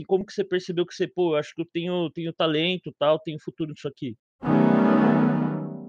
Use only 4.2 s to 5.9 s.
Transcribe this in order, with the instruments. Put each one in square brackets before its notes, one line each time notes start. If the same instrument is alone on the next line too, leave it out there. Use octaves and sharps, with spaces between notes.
[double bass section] D#3 F#3 G3 A3 B3 C#4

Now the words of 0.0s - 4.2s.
Como que você percebeu que você, pô, eu acho que eu tenho, tenho talento, tal, tenho futuro nisso aqui?